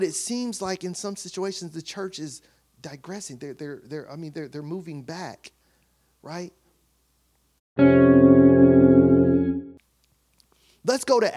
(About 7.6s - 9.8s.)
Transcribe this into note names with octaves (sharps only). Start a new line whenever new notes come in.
F2 C3 C#4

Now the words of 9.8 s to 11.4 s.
Let's go to